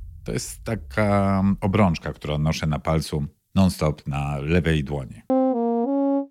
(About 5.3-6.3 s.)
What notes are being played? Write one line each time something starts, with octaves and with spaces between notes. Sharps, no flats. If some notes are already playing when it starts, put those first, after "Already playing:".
Already playing: C4
A#3
C#4